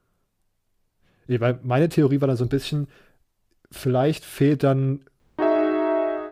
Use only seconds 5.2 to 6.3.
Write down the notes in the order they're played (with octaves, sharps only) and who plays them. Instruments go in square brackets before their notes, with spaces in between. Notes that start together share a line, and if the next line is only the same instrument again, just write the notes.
[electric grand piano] D#4 F#4 G#4 E5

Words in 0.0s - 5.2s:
Weil meine Theorie war dann so ein bisschen, vielleicht fehlt dann